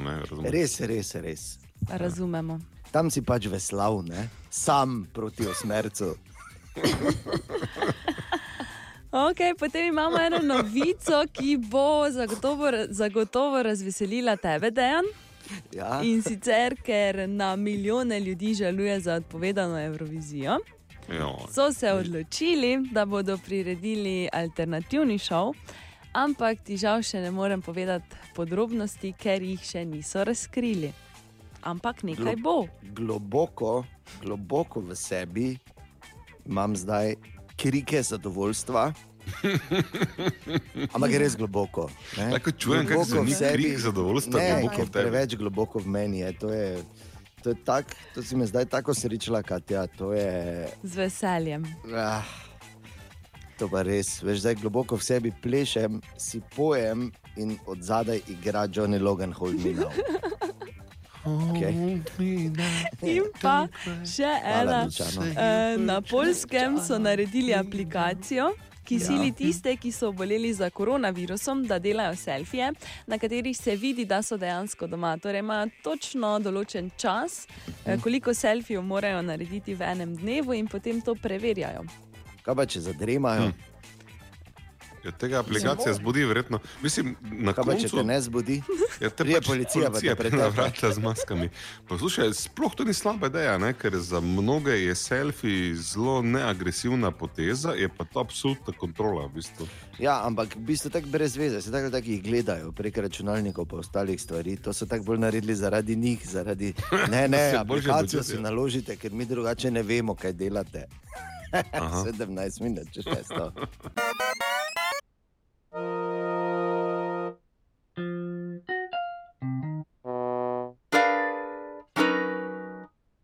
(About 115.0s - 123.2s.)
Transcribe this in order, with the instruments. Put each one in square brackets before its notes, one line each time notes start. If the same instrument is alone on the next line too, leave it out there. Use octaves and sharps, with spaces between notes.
[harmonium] F3 A#4 D#5
[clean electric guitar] F3
F#4
F5
C3
D#3
[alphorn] B2
[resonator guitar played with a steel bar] D4 G#4 A#4 B4 D5 F5
F#3 C#4 D#4 A#4 B4